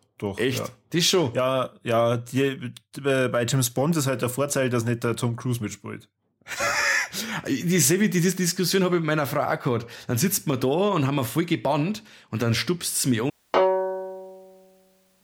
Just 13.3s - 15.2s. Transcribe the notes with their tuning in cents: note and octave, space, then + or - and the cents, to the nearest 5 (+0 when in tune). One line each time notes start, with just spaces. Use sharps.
F#3 +30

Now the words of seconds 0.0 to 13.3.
Doch. Echt? Ja. Das schon? Ja, ja, die, äh, bei James Bond ist halt der Vorteil, dass nicht der Tom Cruise mitspielt. Dieselbe die, die Diskussion habe ich mit meiner Frau auch gehabt. Dann sitzt man da und haben wir voll gebannt und dann stupst sie mich an